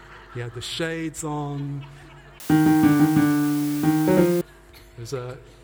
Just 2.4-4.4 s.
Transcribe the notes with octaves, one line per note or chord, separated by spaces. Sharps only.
D#3
D#3
D3
D#3
D3
D#3
F#3
F3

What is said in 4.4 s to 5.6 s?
It was a,